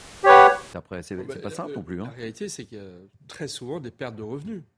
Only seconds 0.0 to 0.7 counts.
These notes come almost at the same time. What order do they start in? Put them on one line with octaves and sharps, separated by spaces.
G4 C#5 B4 F#5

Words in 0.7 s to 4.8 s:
après. C'est bah, pas simple le, non plus. Hein. La réalité, c'est qu'il y a très souvent des pertes de revenus.